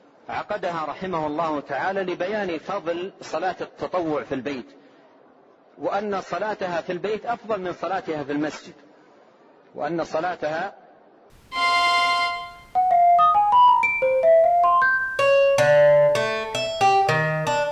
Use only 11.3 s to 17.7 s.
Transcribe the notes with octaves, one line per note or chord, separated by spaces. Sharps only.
F5 C6
F#5
F5
D#6
G#5
B5
A#5
D7
C5
E5
F5
C6
G6
C#5
D3
A3
E5
G4
D#3
D4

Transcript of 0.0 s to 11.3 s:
عقدها رحمه الله تعالى لبيان فضل صلاة التطوع في البيت وأن صلاتها في البيت أفضل من صلاتها في المسجد وأن صلاتها